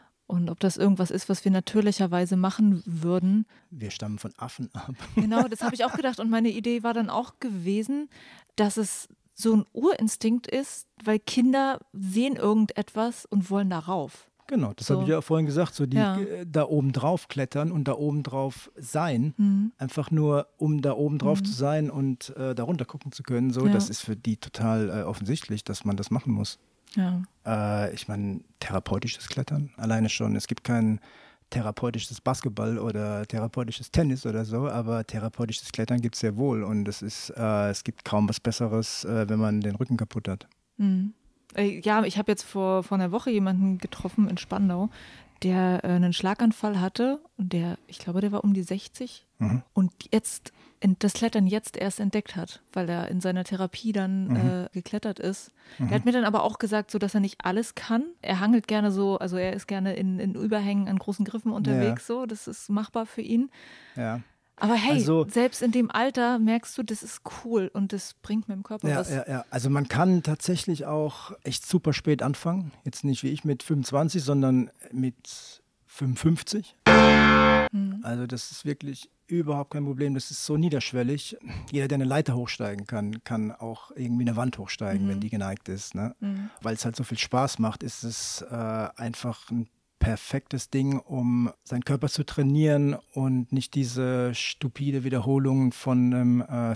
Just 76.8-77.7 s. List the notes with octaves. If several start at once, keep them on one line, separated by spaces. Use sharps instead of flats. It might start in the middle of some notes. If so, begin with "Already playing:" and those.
D2 A4 C5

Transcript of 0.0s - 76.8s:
Und ob das irgendwas ist, was wir natürlicherweise machen würden. Wir stammen von Affen ab. Genau, das habe ich auch gedacht. Und meine Idee war dann auch gewesen, dass es so ein Urinstinkt ist, weil Kinder sehen irgendetwas und wollen darauf. Genau, das so. habe ich ja vorhin gesagt, so die ja. da oben drauf klettern und da oben drauf sein, mhm. einfach nur um da oben drauf mhm. zu sein und äh, da runter gucken zu können, so, ja. das ist für die total äh, offensichtlich, dass man das machen muss. Ja. Äh, ich meine, therapeutisches Klettern alleine schon. Es gibt kein therapeutisches Basketball oder therapeutisches Tennis oder so, aber therapeutisches Klettern gibt es sehr wohl und es ist, äh, es gibt kaum was Besseres, äh, wenn man den Rücken kaputt hat. Mhm. Äh, ja, ich habe jetzt vor, vor einer Woche jemanden getroffen in Spandau, der äh, einen Schlaganfall hatte und der, ich glaube, der war um die 60 mhm. und jetzt das Klettern jetzt erst entdeckt hat, weil er in seiner Therapie dann mhm. äh, geklettert ist. Mhm. Er hat mir dann aber auch gesagt, so dass er nicht alles kann. Er hangelt gerne so, also er ist gerne in, in Überhängen an großen Griffen unterwegs, ja. so. Das ist machbar für ihn. Ja. Aber hey, also, selbst in dem Alter merkst du, das ist cool und das bringt meinem Körper ja, was. Ja, ja, also man kann tatsächlich auch echt super spät anfangen. Jetzt nicht wie ich mit 25, sondern mit 55.